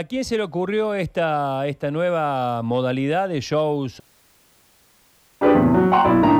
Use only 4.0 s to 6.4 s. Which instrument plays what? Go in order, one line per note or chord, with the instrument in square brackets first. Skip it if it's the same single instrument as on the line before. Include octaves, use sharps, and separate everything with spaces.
[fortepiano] D4 G4 G#4 B4 C5 D5
E2 A2 C3
F#3
F#5 G5 A#5 C6
B1 E4 D5
A2 D#3 D4 E5 A#5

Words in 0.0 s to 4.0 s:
quién se le ocurrió esta, esta nueva modalidad de shows